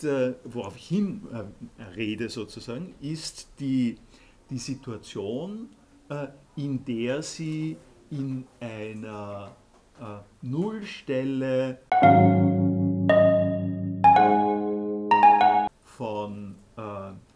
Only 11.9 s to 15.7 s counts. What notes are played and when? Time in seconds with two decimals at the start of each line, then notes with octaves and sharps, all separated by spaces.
11.92 F#5
12.02 G#2 D#3 F#3 C#4 F5
13.09 D#5
14.04 G#5
14.16 G#3 D#4 G#4 C5 F#5
15.11 A#5
15.23 G#5
15.41 F#5